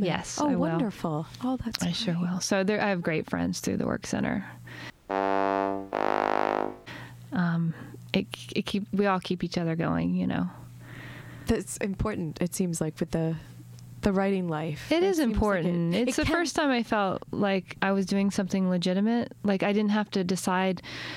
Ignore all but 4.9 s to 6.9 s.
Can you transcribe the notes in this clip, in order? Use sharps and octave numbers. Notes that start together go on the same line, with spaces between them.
G2
G#1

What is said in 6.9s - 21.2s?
Um, it, it keep we all keep each other going, you know. That's important. It seems like with the the writing life. It is seems like important. it- it's it the can- first time I felt like I was doing something legitimate. Like I didn't have to decide